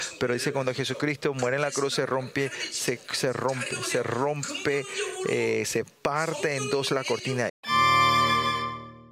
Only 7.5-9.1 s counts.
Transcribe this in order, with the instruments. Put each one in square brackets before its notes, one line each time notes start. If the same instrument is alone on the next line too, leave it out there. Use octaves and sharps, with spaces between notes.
[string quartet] D#2 A#2 C6 D6 A6